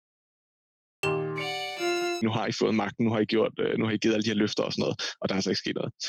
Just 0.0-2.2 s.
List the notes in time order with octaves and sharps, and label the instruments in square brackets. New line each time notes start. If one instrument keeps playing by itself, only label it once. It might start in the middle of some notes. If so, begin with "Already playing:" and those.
[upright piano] A#2 D#3 [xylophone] G4 E7 G7
[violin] D5 F#5 [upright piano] C#7 F7
[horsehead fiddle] F4 F5 [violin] E6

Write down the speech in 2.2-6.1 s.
Nu har I fået magten, nu har I, gjort, øh, nu har I givet alle de her løfter og sådan noget, og der er altså ikke sket noget.